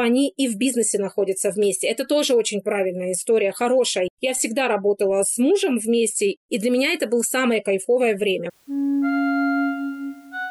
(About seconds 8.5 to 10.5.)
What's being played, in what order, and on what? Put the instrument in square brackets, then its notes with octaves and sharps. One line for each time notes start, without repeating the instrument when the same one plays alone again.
[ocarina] C#4
[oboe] F5
F#5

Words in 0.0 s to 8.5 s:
они и в бизнесе находятся вместе. Это тоже очень правильная история, хорошая. Я всегда работала с мужем вместе, и для меня это было самое кайфовое время.